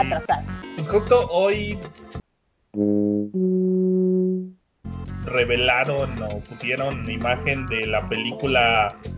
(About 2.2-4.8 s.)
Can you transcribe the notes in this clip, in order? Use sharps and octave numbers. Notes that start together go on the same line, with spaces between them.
G#2
F#3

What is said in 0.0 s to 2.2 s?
Atrasadas. Pues justo hoy